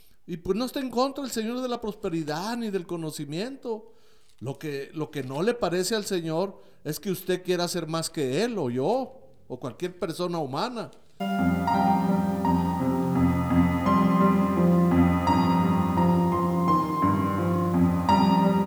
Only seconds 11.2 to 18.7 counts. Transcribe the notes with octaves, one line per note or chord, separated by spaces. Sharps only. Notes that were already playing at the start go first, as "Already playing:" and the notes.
Already playing: G3 F5
F2
A#5
G3 G5
G3
F2 A#5
C3
F2
F2
G3 C6
G3
F3
F2
G2 A#5
G3
F3 A#5
F3 C6
D#3 C6
G2
F3
F2
G3 A#5
G3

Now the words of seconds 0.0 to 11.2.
Y pues no está en contra el Señor de la prosperidad ni del conocimiento. Lo que, lo que no le parece al Señor es que usted quiera ser más que Él o yo o cualquier persona humana.